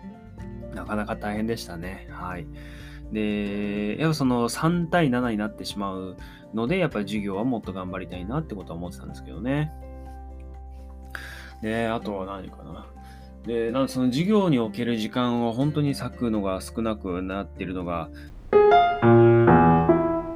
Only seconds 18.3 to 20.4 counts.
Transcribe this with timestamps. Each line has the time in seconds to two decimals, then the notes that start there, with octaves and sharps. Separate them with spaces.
18.53 G#4
18.71 F5
19.02 A#2
19.47 E2
19.89 E4